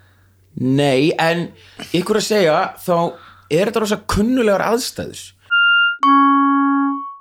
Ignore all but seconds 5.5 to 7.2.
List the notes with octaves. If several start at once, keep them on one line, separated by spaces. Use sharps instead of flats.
F6
C#4 C#6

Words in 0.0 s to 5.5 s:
Nei, en ykkur að segja þá er þetta rosa kunnulegar aðstæður.